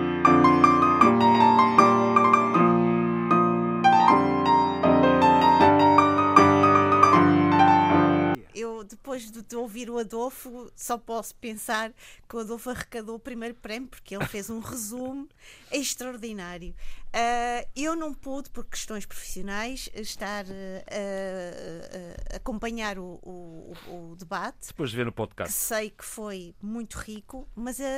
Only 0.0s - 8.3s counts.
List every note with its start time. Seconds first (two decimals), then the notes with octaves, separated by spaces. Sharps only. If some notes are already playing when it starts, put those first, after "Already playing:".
Already playing: F2 D3 F3
0.25 F2 D3 F3 D6
0.44 C6
0.64 D6
0.82 D#6
1.01 A#2 D6
1.05 G3
1.21 A#5
1.35 A#5
1.40 A5
1.59 C6
1.78 A#2 G3 D6
2.16 D6
2.24 C6
2.33 D6
2.54 A#2 F3 D#6
3.30 A#2 F3 D#6
3.84 G5
3.93 A5
4.00 A#5
4.08 F2 D3 G3 C6
4.46 A#5
4.83 F2 D3 G3 D#5
5.03 C5
5.22 A5
5.41 A#5
5.60 G2 D3 G3 A5
5.79 A#5
5.98 D6
6.18 D#6
6.36 G2 D3 G3 D6
6.63 D#6
6.75 D6
6.92 D#6
7.03 D6
7.13 G2 D3 F3 C6
7.52 A5
7.59 G5
7.68 A5
7.90 G2 D3 F3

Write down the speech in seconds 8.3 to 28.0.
eu, depois de ouvir o Adolfo, só posso pensar que o Adolfo arrecadou o primeiro prémio porque ele fez um resumo extraordinário. Uh, eu não pude, por questões profissionais, estar uh, a acompanhar o, o, o, debate. Depois de ver no podcast. Que sei que foi muito rico, mas